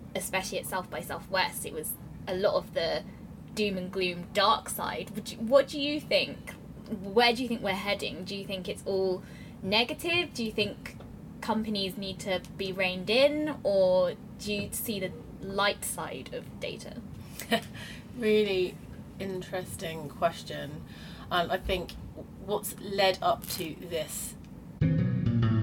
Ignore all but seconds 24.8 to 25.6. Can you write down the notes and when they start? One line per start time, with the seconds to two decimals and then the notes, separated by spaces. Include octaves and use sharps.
24.81 D#3 E3 A3 C4
24.98 B2 F#3
25.26 A#2
25.42 A2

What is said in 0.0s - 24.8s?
especially at South by Southwest, it was a lot of the doom and gloom dark side. You, what do you think? Where do you think we're heading? Do you think it's all negative? Do you think companies need to be reined in, or do you see the light side of data? really interesting question. Um, I think what's led up to this